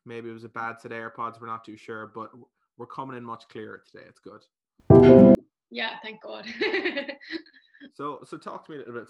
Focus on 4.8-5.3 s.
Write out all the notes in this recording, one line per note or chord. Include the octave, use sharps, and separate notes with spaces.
B2 E4 G4
C4 E4
G3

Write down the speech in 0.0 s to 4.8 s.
Maybe it was a bad set of AirPods. We're not too sure, but we're coming in much clearer today. It's good.